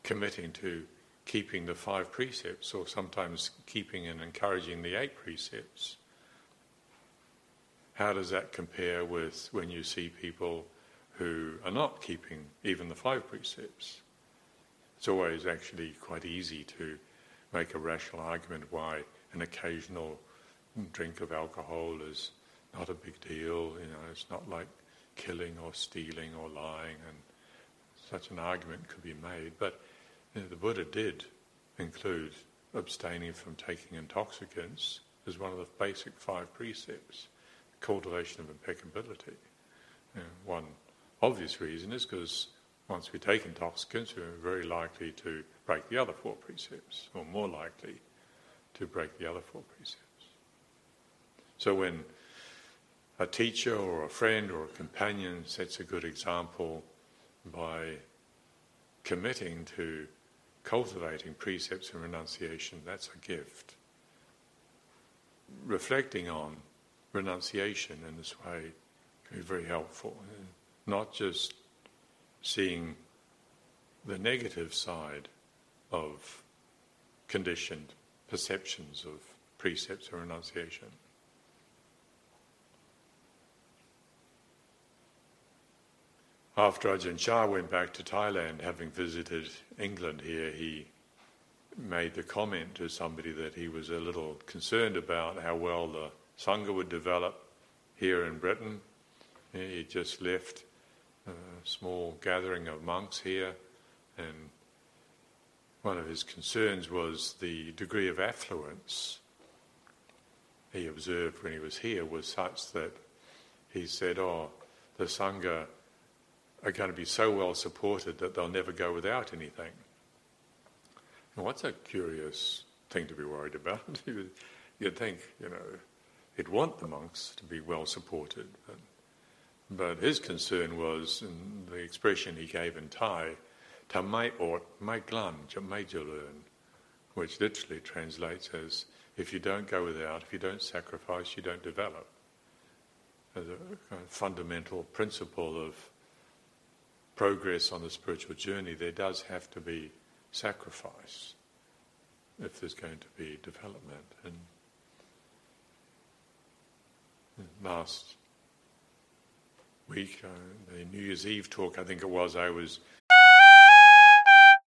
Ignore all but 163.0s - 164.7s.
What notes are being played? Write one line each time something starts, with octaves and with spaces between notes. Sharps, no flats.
F#5
G5
G#5
G5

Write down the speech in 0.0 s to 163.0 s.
committing to keeping the five precepts, or sometimes keeping and encouraging the eight precepts. How does that compare with when you see people who are not keeping even the five precepts? It's always actually quite easy to make a rational argument why an occasional drink of alcohol is not a big deal. You know, it's not like killing or stealing or lying, and such an argument could be made. But you know, the Buddha did include abstaining from taking intoxicants as one of the basic five precepts, cultivation of impeccability. You know, one obvious reason is because once we take intoxicants, we're very likely to break the other four precepts, or more likely to break the other four precepts. So when a teacher or a friend or a companion sets a good example by committing to cultivating precepts and renunciation, that's a gift. reflecting on renunciation in this way can be very helpful. Not just seeing the negative side of conditioned perceptions of precepts or renunciation. After Ajahn Chah went back to Thailand, having visited England here, he made the comment to somebody that he was a little concerned about how well the Sangha would develop here in Britain. He just left a small gathering of monks here, and one of his concerns was the degree of affluence he observed when he was here was such that he said, Oh, the Sangha are going to be so well supported that they'll never go without anything. And what's a curious thing to be worried about? You'd think, you know, he'd want the monks to be well supported. But, but his concern was, in the expression he gave in Thai, ta mai ot, mai glan, learn, which literally translates as, if you don't go without, if you don't sacrifice, you don't develop. As a kind of fundamental principle of progress on the spiritual journey, there does have to be sacrifice if there's going to be development. And last week, uh, the New Year's Eve talk, I think it was, I was